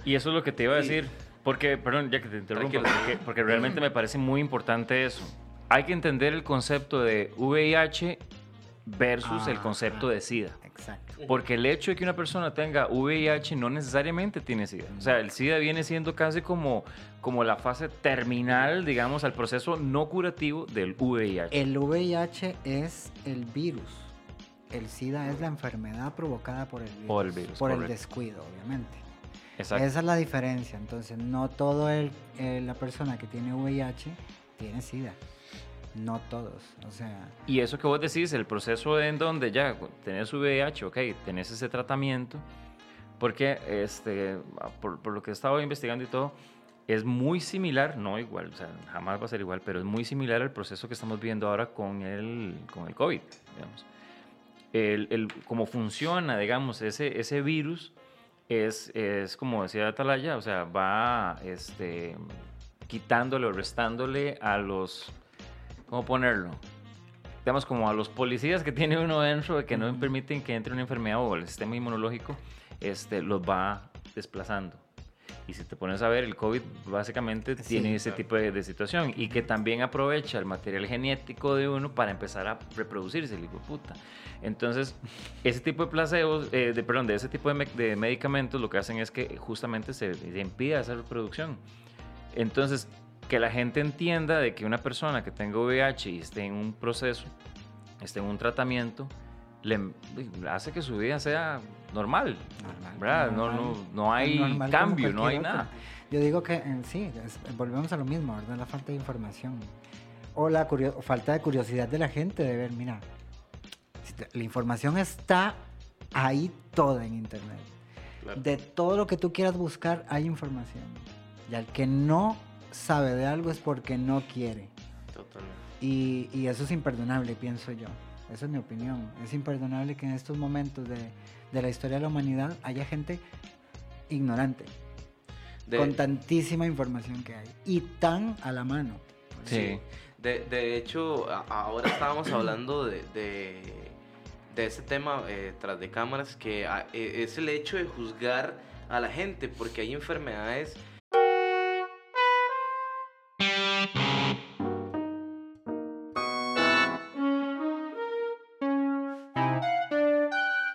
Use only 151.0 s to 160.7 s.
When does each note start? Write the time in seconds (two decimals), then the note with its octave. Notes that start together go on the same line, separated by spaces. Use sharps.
151.14 F#4 A#4 G5
152.16 B4
152.49 C5
153.40 G3
153.96 C2 C#3
154.60 G2 A#3 F#4
154.94 D#4
155.66 A#3 D#4
156.16 B2 C#6 D#6
156.56 G#2 C3 E3 E4 B4 F#5 A5 E6
157.16 C#4
157.57 D#4
157.97 A#4
158.61 C#4
159.36 C3 D#4 E4 G#5
159.62 F5 F#5
159.91 D4 D5
160.31 G5 F#6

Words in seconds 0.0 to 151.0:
Y eso es lo que te iba a decir, porque, perdón, ya que te interrumpo, porque, porque realmente me parece muy importante eso. Hay que entender el concepto de VIH versus el Ah, concepto de SIDA. Exacto. Porque el hecho de que una persona tenga VIH no necesariamente tiene SIDA. O sea, el SIDA viene siendo casi como, como la fase terminal, digamos, al proceso no curativo del VIH. El VIH es el virus. El SIDA es la enfermedad provocada por el virus. Por el virus, Por el descuido, obviamente. Exacto. Esa es la diferencia. Entonces, no todo el, eh, la persona que tiene VIH tiene SIDA. No todos. O sea, Y eso que vos decís, el proceso en donde ya tenés VIH, ok, tenés ese tratamiento, porque este, por, por lo que he estado investigando y todo, es muy similar, no igual, o sea, jamás va a ser igual, pero es muy similar al proceso que estamos viendo ahora con el, con el COVID, digamos. El, el, cómo funciona, digamos, ese, ese virus es, es, como decía Atalaya, o sea, va este, quitándole o restándole a los, ¿cómo ponerlo? Digamos, como a los policías que tiene uno dentro, de que no permiten que entre una enfermedad o el sistema inmunológico, este, los va desplazando. Y si te pones a ver, el COVID básicamente Sí. tiene ese tipo de, de situación y que también aprovecha el material genético de uno para empezar a reproducirse, el hijo de puta. Entonces, ese tipo de placebos, eh, de, perdón, de ese tipo de, de medicamentos lo que hacen es que justamente se, se impida esa reproducción. Entonces, que la gente entienda de que una persona que tenga VIH y esté en un proceso, esté en un tratamiento, le hace que su vida sea normal. normal. ¿verdad? No, normal, no, no hay cambio, no hay nada. Yo digo que en sí, es- volvemos a lo mismo, ¿verdad? La falta de información. O la curio- falta de curiosidad de la gente de ver, mira, la información está ahí toda en internet. Claro. De todo lo que tú quieras buscar hay información. Y al que no sabe de algo es porque no quiere. Totalmente. Y, y eso es imperdonable, pienso yo. Esa es mi opinión. Es imperdonable que en estos momentos de, de la historia de la humanidad haya gente ignorante, De- con tantísima información que hay y tan a la mano. Sí. De, de hecho, a- ahora estábamos hablando de, de, de este tema eh, tras de cámaras, que ah, eh, es el hecho de juzgar a la gente, porque hay enfermedades